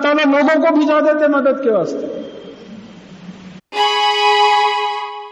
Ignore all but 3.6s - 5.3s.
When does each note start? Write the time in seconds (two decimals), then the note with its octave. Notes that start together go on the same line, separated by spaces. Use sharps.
3.75 G#4 B5 C#6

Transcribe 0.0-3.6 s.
تعالیٰ لوگوں کو بھجا دیتے مدد کے واسطے۔